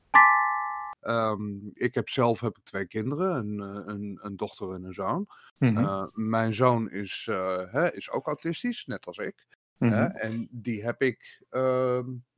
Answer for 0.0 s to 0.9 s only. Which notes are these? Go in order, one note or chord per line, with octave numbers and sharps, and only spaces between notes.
G#5 A5 C6 D6 A6 B6